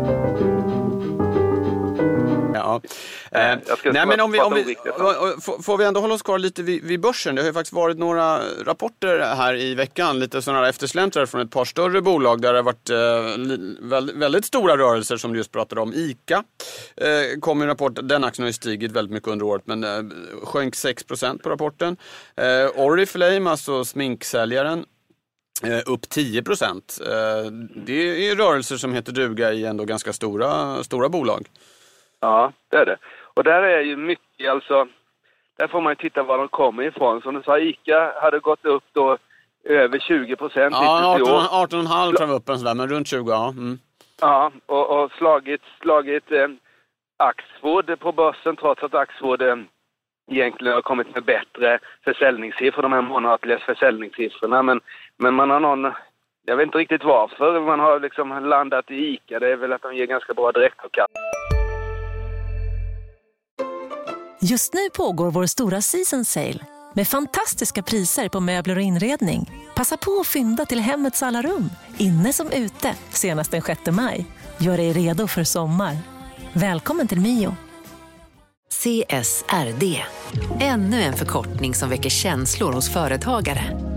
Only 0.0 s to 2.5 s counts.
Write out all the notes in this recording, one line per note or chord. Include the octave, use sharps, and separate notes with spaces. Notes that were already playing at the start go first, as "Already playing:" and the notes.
Already playing: D#2 C3 D5
C2 C5
G#2 B4
G#4
G3
G4
G#3 G4
B2
G3
D#3
G2 G#4
G2 G4
D4 G#4
G3
D4 G#4
D#3 B4
B2
D4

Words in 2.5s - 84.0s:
Ja. Nej, Nej men om vi, om vi, får vi ändå hålla oss kvar lite vid, vid börsen? Det har ju faktiskt varit några rapporter här i veckan, lite sådana här eftersläntrare från ett par större bolag där det har varit eh, väldigt stora rörelser som du just pratade om. ICA eh, kom en rapport, den aktien har ju stigit väldigt mycket under året, men eh, sjönk 6 på rapporten. Eh, Oriflame, alltså sminksäljaren, Eh, upp 10 procent. Eh, det är rörelser som heter duga i ändå ganska stora, stora bolag. Ja, det är det. Och där är ju mycket, alltså, där får man ju titta var de kommer ifrån. Som du sa, ICA hade gått upp då över 20 procent Ja, 18,5 18 tror jag upp en sådär, men runt 20 ja. Mm. Ja, och, och slagit, slagit eh, Axfood på börsen trots att Axfood eh, egentligen har kommit med bättre försäljningssiffror, de här månatliga försäljningssiffrorna. Men, men man har någon, jag vet inte riktigt varför, man har liksom landat i ICA. Det är väl att de ger ganska bra direktavkastning. Just nu pågår vår stora season sale med fantastiska priser på möbler och inredning. Passa på att fynda till hemmets alla rum, inne som ute, senast den 6 maj. Gör dig redo för sommar. Välkommen till Mio. CSRD. Ännu en förkortning som väcker känslor hos företagare.